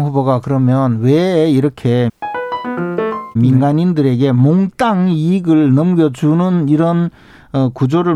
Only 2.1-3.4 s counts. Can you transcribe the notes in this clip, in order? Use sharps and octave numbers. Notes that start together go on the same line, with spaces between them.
G#5
B4
B5
B3
F3
A3
C6